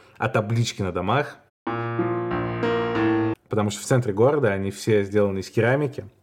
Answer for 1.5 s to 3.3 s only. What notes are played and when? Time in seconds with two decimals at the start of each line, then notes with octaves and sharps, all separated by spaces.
1.67 A#2
1.99 F3
2.31 A#1
2.63 A#3
2.95 A2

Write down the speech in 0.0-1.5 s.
а таблички на домах.